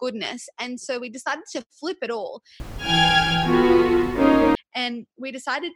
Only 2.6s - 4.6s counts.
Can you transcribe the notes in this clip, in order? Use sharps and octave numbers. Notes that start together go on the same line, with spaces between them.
E3 G5 G#5 F6 G#6
B3 F4 F#4 A4
A#3 C#4 D#4 A#4 C5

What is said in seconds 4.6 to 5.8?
and we decided